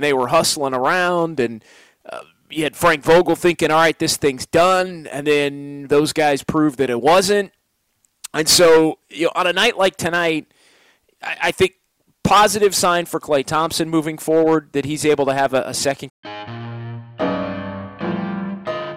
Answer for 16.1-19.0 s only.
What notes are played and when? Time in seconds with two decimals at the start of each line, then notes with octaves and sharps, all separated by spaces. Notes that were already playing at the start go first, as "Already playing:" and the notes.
16.25 D#4 G#4
16.47 A#2
17.20 B1 G2 C#3 D5 D#5
18.01 A1 F2 G3
18.67 D3 F4 D#5